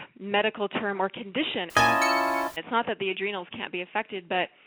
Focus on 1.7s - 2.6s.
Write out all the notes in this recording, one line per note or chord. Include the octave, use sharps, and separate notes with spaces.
A#2 C#4 E4 F4 D#5 G#5 A5 G#6
E6 C#7